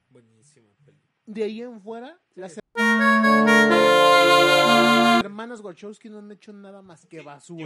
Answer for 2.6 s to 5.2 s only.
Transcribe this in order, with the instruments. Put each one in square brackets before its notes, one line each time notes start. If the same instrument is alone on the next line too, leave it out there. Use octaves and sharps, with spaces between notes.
[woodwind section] A3 [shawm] A#4
[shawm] C#5
[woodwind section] D3 [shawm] C#5
[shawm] A#4
[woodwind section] F3 [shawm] F4
[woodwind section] D3
A#3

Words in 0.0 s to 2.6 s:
Buenísima película. De ahí en fuera, las sí.